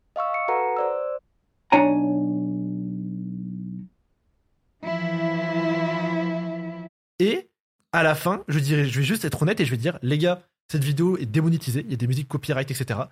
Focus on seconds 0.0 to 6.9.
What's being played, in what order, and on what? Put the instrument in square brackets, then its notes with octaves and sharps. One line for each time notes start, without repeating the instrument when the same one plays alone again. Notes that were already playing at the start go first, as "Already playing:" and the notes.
[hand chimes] D#5 F5 C#6 E6
C#7
F#4 A4 B4 F#5 A#5
C5 D5 E6
[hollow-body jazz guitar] B1 D4 C#5 G#5 A#5
[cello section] E3 F3 E4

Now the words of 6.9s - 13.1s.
Et à la fin, je dirais, je vais juste être honnête et je vais dire, les gars, cette vidéo est démonétisée, il y a des musiques copyright, etc.